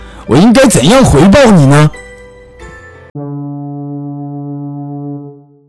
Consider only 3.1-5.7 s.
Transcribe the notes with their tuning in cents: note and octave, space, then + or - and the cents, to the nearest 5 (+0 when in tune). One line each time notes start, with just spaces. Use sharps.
D3 -45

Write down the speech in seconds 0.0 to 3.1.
我应该怎样回报你呢？”